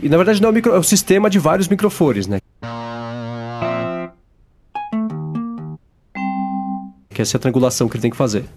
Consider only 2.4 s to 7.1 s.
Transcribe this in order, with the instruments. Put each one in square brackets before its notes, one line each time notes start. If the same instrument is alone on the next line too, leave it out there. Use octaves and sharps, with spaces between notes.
[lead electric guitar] A#2
[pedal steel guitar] F3 C4 [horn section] E5
[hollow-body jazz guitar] G#5
A3
D#2
A#3
D#2
[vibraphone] G3 C4 G5